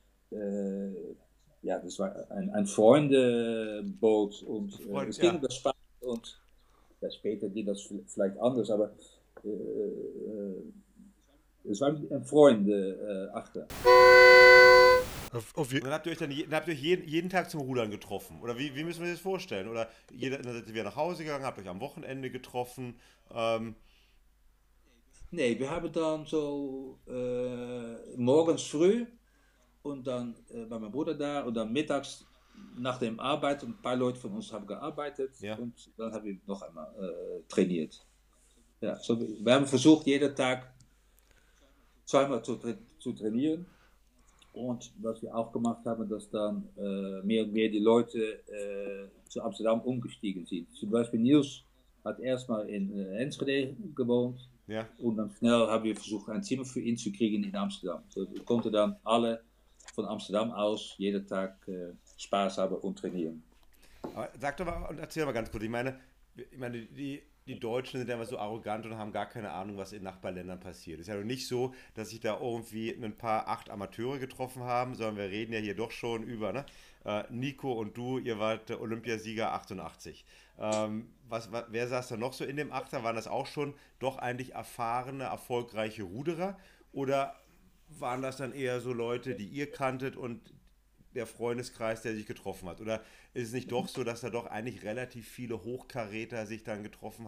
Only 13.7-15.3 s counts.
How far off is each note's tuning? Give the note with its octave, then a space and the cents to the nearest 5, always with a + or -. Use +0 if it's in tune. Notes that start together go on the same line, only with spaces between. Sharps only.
F#4 +0 B4 +35